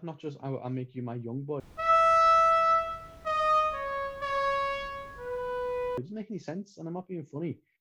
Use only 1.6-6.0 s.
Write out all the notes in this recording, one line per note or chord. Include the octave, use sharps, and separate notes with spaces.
E5
D#5
C#5
C#5
B4